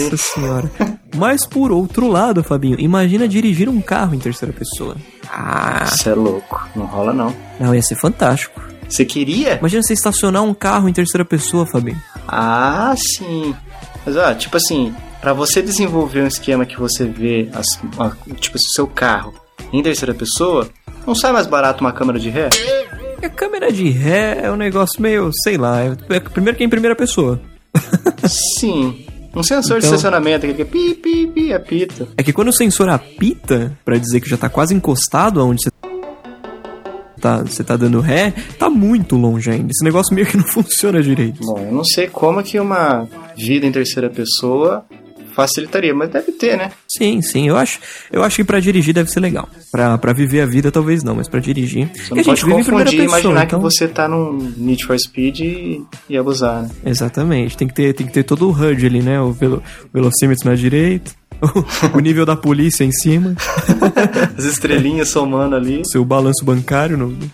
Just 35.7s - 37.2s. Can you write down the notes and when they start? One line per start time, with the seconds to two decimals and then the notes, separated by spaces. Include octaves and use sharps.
35.83 F#4
36.03 D4
36.24 B3
36.44 A3
36.65 A3
36.85 G3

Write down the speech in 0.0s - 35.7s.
hein? senhora. Mas por outro lado, Fabinho, imagina dirigir um carro em terceira pessoa. Ah, Isso é louco. Não rola, não. não, ia ser fantástico. Você queria? Imagina você estacionar um carro em terceira pessoa, Fabinho. Ah, sim. Mas, ó, tipo assim, pra você desenvolver um esquema que você vê, as, a- tipo o seu carro em terceira pessoa, não sai mais barato uma câmera de ré? A câmera de ré é um negócio meio, sei lá, é, é primeiro que é em primeira pessoa. Sim. Um sensor de Então- estacionamento, aquele que é pi, pi, pi, apita. É que quando o sensor apita, pra dizer que já tá quase encostado aonde você